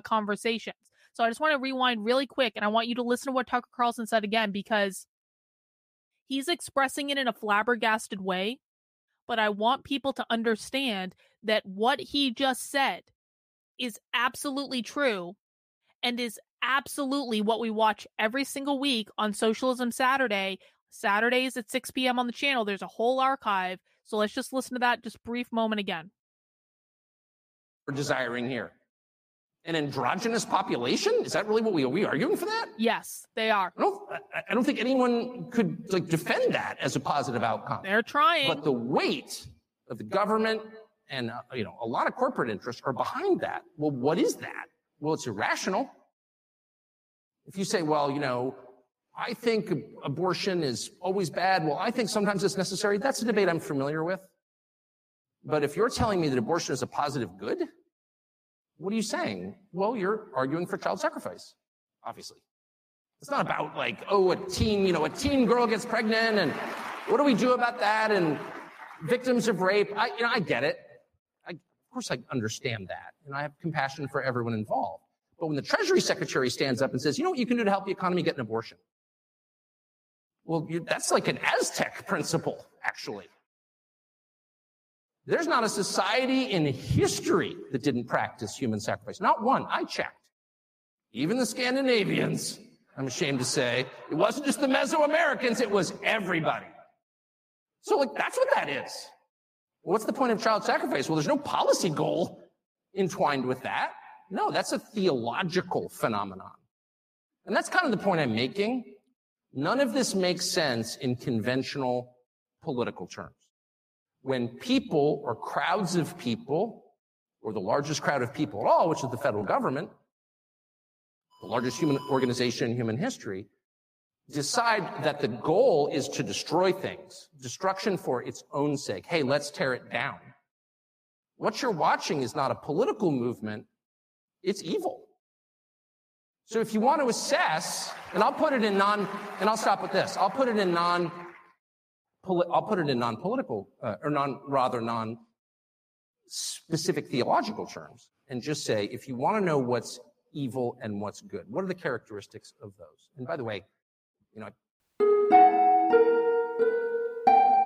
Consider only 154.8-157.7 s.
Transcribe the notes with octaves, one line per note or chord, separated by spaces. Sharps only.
G#4
E4 F#5 A5
A#4 A#5
A#4 B4
G5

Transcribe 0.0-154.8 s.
conversations. So I just want to rewind really quick and I want you to listen to what Tucker Carlson said again because he's expressing it in a flabbergasted way. but I want people to understand that what he just said is absolutely true and is absolutely what we watch every single week on Socialism Saturday. Saturdays at 6 p.m. on the channel. There's a whole archive. So let's just listen to that just brief moment again. We're desiring here. An androgynous population? Is that really what we are we arguing for that? Yes, they are. I don't, I don't think anyone could like defend that as a positive outcome. They're trying. But the weight of the government and uh, you know a lot of corporate interests are behind that. Well, what is that? Well, it's irrational. If you say, well, you know, I think abortion is always bad. Well, I think sometimes it's necessary. That's a debate I'm familiar with. But if you're telling me that abortion is a positive good, what are you saying? Well, you're arguing for child sacrifice, obviously. It's not about like, oh, a teen, you know, a teen girl gets pregnant and what do we do about that? And victims of rape. I, you know, I get it. I, of course I understand that. And I have compassion for everyone involved. But when the Treasury Secretary stands up and says, you know what you can do to help the economy get an abortion? Well, you, that's like an Aztec principle, actually. There's not a society in history that didn't practice human sacrifice. Not one. I checked. Even the Scandinavians, I'm ashamed to say, it wasn't just the Mesoamericans, it was everybody. So like, that's what that is. What's the point of child sacrifice? Well, there's no policy goal entwined with that. No, that's a theological phenomenon. And that's kind of the point I'm making. None of this makes sense in conventional political terms. When people or crowds of people, or the largest crowd of people at all, which is the federal government, the largest human organization in human history, decide that the goal is to destroy things, destruction for its own sake. Hey, let's tear it down. What you're watching is not a political movement. It's evil. So if you want to assess, and I'll put it in non, and I'll stop with this. I'll put it in non, I'll put it in non-political, uh, or non, rather non-specific theological terms, and just say, if you want to know what's evil and what's good, what are the characteristics of those? And by the way, you know,